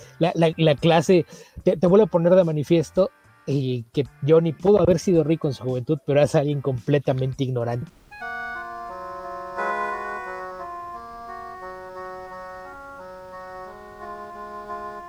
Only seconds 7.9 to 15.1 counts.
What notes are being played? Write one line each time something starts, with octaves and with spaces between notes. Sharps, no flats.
G#5
A#3 F#5
F4
F#3
F4
G#3 B4
F#4
F#3
F4
A#3
F#4
F#3
F#4
F#3
C#4
F#3
F#4
G#3
F4
G#3
F4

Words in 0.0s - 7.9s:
La, clase te, vuelve a poner de manifiesto y que Johnny pudo haber sido rico en su juventud, pero es alguien completamente ignorante,